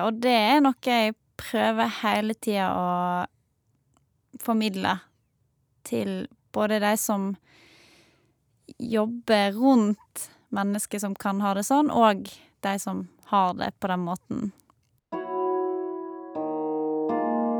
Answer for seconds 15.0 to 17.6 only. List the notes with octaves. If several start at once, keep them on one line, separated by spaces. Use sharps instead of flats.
E4 F#4 C#5 F#5
D#3
G#3 A#3 F4